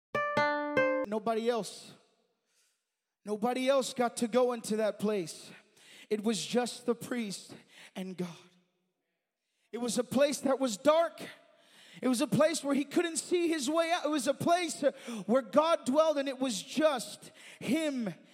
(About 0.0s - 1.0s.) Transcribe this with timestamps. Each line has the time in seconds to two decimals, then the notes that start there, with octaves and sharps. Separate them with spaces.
0.15 D5
0.37 D4
0.77 C5